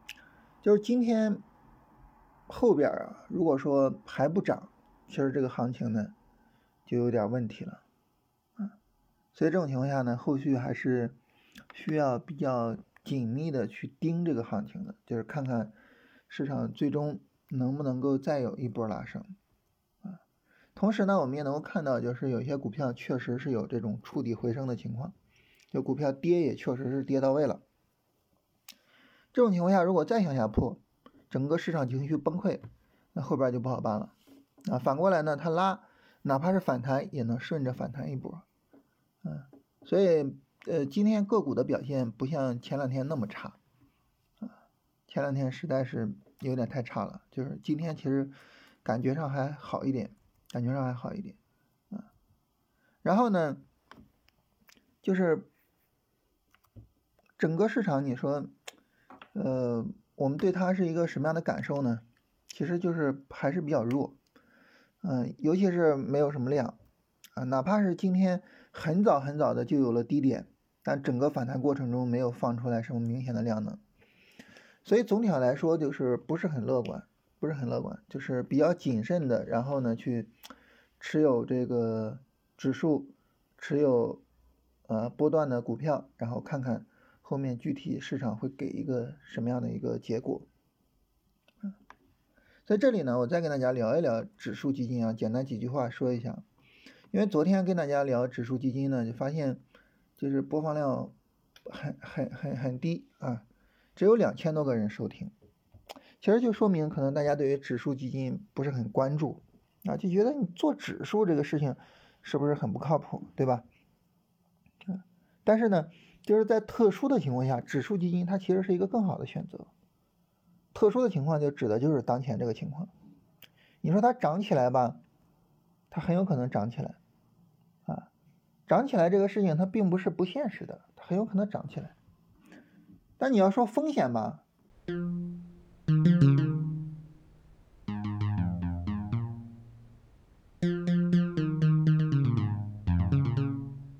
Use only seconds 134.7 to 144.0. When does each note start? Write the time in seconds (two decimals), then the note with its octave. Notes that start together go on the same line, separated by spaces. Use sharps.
134.88 F3
135.88 D#3
136.05 F3
136.21 C#3
136.38 D#3
137.88 G#2
138.04 G#2
138.21 G#2
138.38 F2
138.62 F2
138.87 G#2
139.12 A#2
140.62 F3
140.87 F3
141.13 F3
141.37 D#3
141.62 D#3
141.87 D#3
141.99 D#3
142.12 C#3
142.25 A#2
142.37 G#2
142.87 F2
142.99 G#2
143.12 C#3
143.25 A#2
143.37 C#3